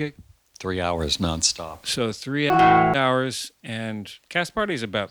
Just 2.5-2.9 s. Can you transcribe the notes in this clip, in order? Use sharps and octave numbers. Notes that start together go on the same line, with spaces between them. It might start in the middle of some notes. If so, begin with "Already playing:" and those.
Already playing: E3 F#4
A2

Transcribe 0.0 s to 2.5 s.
gig? three hours nonstop. So three